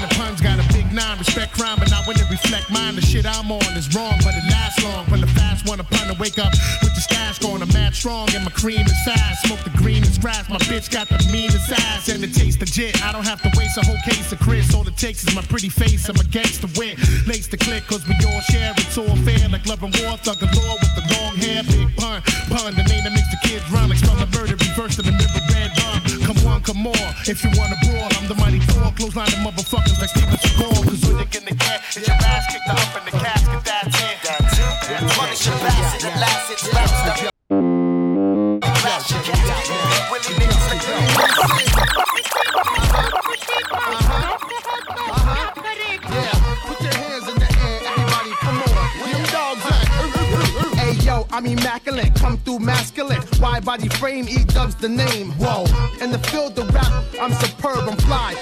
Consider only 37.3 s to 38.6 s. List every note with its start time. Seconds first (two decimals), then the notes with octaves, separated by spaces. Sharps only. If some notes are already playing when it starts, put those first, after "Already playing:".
37.51 G2
37.61 F2
38.16 G2
38.35 G#2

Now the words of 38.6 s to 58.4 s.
clash. You can't get me, Willie niggas like I'm immaculate, come through masculine. Wide body frame, E dubs the name. Whoa, in the field of rap, I'm superb, I'm fly.